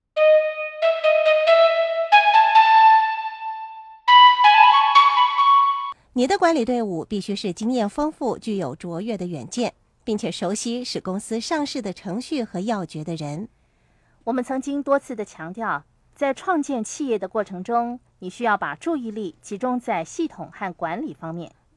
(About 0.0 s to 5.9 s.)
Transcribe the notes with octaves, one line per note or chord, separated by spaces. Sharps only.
D#5
E5
D#5
D#5
E5
G#5
A5
A5
B5
G#5
A5
B5
C#6
C#6
B5
C#6